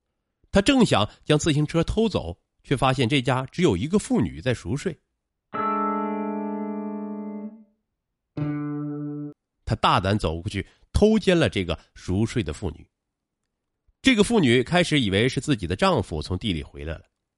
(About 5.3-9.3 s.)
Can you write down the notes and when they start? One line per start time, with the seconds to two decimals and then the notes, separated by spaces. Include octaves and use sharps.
5.54 G#3 A3 D4 E6
8.37 D3